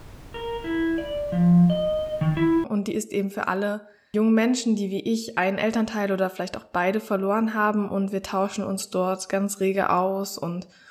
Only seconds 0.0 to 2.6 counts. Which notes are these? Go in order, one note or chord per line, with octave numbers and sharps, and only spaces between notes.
A#4
E4
D5
F3
D#5
D#3
E4